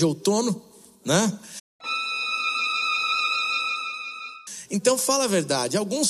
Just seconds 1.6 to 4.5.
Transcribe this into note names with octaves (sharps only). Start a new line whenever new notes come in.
D#6 E6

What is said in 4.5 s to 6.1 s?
Então fala a verdade. Alguns